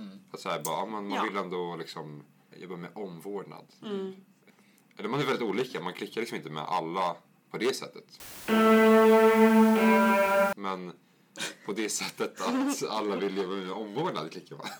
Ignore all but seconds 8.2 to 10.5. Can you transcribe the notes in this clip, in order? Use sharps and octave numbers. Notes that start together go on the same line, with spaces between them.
A3
G3